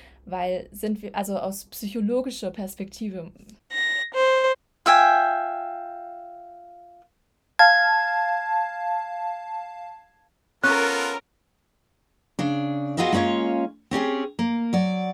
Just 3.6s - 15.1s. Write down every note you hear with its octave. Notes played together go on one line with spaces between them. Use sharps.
A#6
C5
F4 E5 G5 G#5
F5 A5 G#6
B3 C#4 F4 A4 A#4 F#6
C#3 D4
B3 F4 F#4 G#4 D#5 E5
G#3 A#3 C#4 F4 C#5
C4 C#4 G4 G#4
A#3
F#3 D5